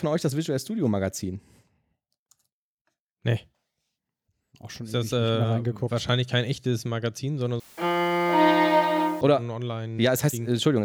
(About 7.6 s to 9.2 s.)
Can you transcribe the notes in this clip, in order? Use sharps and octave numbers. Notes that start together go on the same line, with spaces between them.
F3
D#4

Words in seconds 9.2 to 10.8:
Oder- so ein Online. Ja, es heißt, Ding. äh, Entschuldigung,